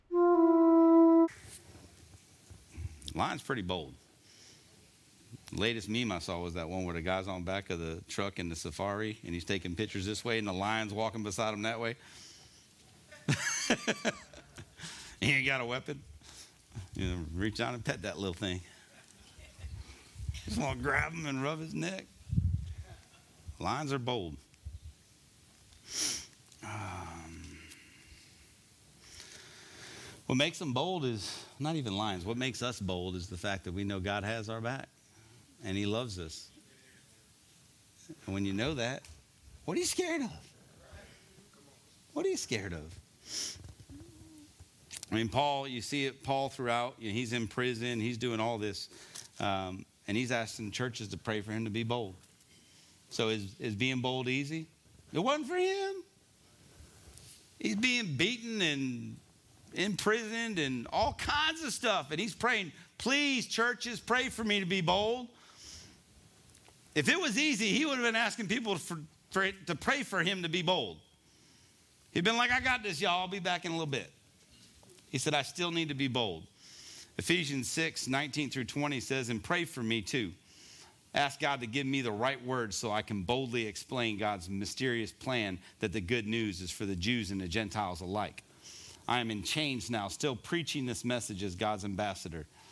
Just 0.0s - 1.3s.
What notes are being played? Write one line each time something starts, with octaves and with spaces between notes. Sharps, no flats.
F4
E4